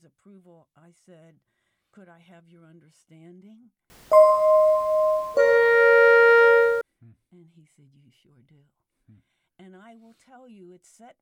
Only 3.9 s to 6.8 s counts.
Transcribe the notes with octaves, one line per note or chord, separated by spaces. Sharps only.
D#5 C6
A#4 C#5